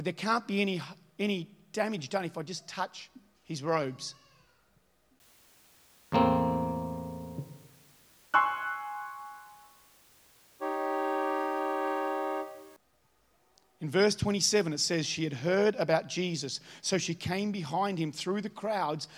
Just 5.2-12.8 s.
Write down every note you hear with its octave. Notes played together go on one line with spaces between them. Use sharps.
E2 A2 A#3 C4
G#5 C6 C#6 E6 F#6
D#4 G4 C#5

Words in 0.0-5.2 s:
there can't be any, any damage done if I just touch his robes.